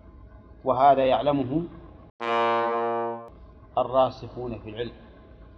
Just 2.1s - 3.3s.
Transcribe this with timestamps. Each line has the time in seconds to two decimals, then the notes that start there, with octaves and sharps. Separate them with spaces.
2.21 A#2
2.63 A#2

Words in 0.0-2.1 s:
وهذا يعلمه